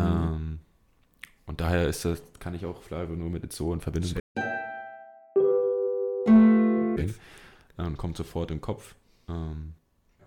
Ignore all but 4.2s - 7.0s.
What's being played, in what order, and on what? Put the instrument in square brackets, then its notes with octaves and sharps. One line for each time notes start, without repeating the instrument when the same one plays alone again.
[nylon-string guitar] E5 G5
[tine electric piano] G4 B4
[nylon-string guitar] A3 F4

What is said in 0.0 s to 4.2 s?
Ähm, und daher ist das, kann ich auch Flavio nur mit Itzo in Verbindung Safe.